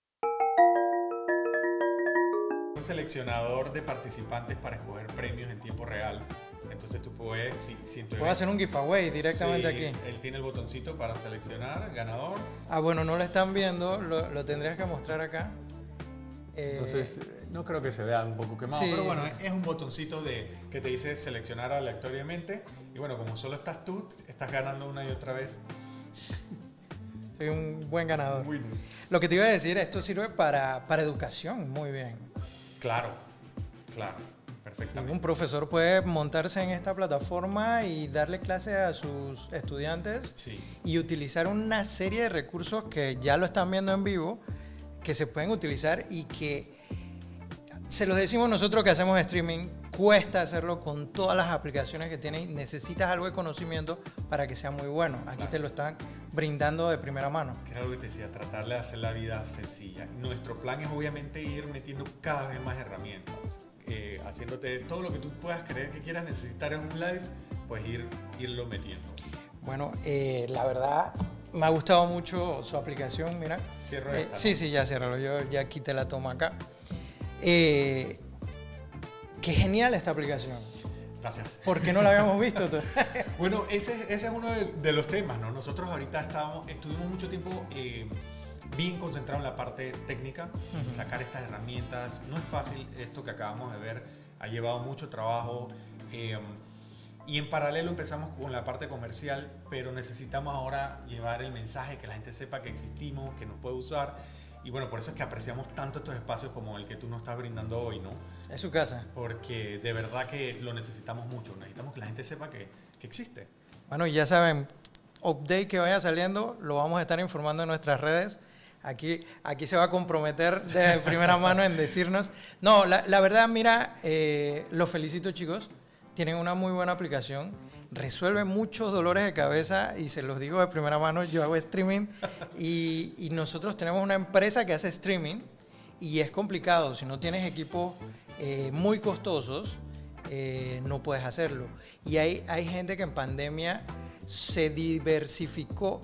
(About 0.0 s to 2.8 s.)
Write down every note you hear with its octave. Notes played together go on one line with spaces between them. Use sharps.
A#4 G#5
A#4 G5
F4 F5
F4 D5
F4
A#4
F4 D#5
A#4
D#5
F4
F4 D5
F4
D#5
F4
G#4
D4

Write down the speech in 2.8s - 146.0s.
un seleccionador de participantes para escoger premios en tiempo real. Entonces tú puedes, si, si Puedo hacer un giveaway directamente Sí, aquí. Él tiene el botoncito para seleccionar ganador. Ah, bueno, no lo están viendo, lo, lo tendrías que mostrar acá. Eh, Entonces, no creo que se vea un poco quemado, sí, pero bueno, sí, es un botoncito de, que te dice seleccionar aleatoriamente. Y bueno, como solo estás tú, estás ganando una y otra vez. soy un buen ganador. Muy Lo que te iba a decir, esto sirve para, para educación, muy bien. claro, claro, perfectamente. Un profesor puede montarse en esta plataforma y darle clases a sus estudiantes Sí. y utilizar una serie de recursos que ya lo están viendo en vivo, que se pueden utilizar y que se los decimos nosotros que hacemos streaming, cuesta hacerlo con todas las aplicaciones que tienes, necesitas algo de conocimiento para que sea muy bueno. Aquí Claro. te lo están brindando de primera mano. Lo que te decía, tratar de hacer la vida sencilla. Nuestro plan es obviamente ir metiendo cada vez más herramientas, eh, haciéndote todo lo que tú puedas creer que quieras necesitar en un live, pues ir, irlo metiendo. Bueno, eh, la verdad me ha gustado mucho su aplicación, mira. Cierro Eh, esta, ¿no? Sí, sí, ya ciérralo, yo ya quité la toma acá. Eh, qué genial esta aplicación. Gracias. ¿Por qué no la habíamos visto? Bueno, ese, ese es uno de, de los temas, ¿no? Nosotros ahorita estábamos, estuvimos mucho tiempo eh, bien concentrados en la parte técnica, sacar estas herramientas. No es fácil esto que acabamos de ver, ha llevado mucho trabajo. eh, y en paralelo empezamos con la parte comercial, pero necesitamos ahora llevar el mensaje, que la gente sepa que existimos, que nos puede usar. Y bueno, por eso es que apreciamos tanto estos espacios como el que tú nos estás brindando hoy, ¿no? es su casa. Porque de verdad que lo necesitamos mucho. Necesitamos que la gente sepa que, que existe. Bueno, y ya saben, update que vaya saliendo, lo vamos a estar informando en nuestras redes. Aquí, aquí se va a comprometer de primera mano en decirnos. No, la, la verdad, mira, eh, los felicito chicos. Tienen una muy buena aplicación. Resuelve muchos dolores de cabeza y se los digo de primera mano. Yo hago streaming y, y nosotros tenemos una empresa que hace streaming y es complicado. Si no tienes equipos eh, muy costosos, eh, no puedes hacerlo. Y hay, hay gente que en pandemia se diversificó